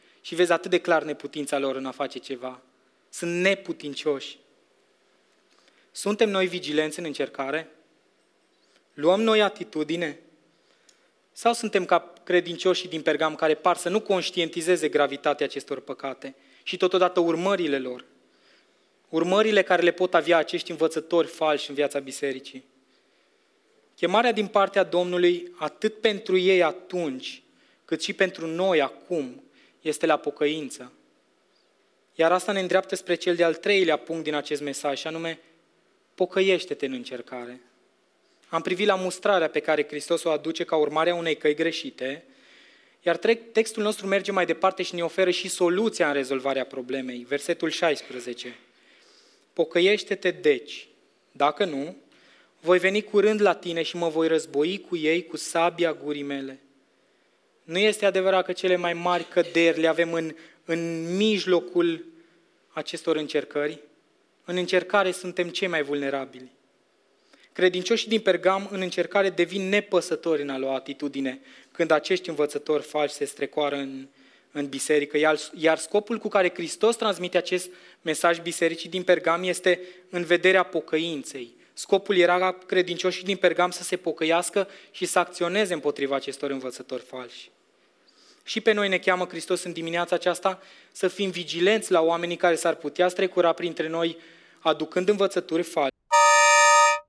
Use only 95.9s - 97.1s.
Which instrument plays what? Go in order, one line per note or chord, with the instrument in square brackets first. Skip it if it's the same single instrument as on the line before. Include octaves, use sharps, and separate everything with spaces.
[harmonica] D5 A#5 D#6